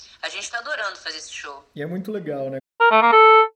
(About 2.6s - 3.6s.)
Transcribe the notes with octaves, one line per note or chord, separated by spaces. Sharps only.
A#4
A3
A#3
A4